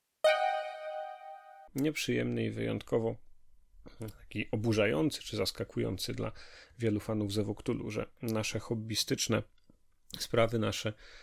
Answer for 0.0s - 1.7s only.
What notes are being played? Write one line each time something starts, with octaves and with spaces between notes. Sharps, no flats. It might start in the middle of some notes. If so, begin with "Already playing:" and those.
D#5 F#5 G5